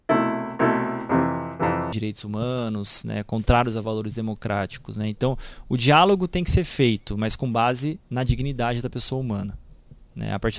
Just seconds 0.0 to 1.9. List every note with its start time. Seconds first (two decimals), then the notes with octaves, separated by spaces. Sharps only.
0.09 C2 B2 A3 E4 A4
0.59 C2 B2 A3 E4 A4
1.09 F2 C3 E3
1.59 F2 C3 E3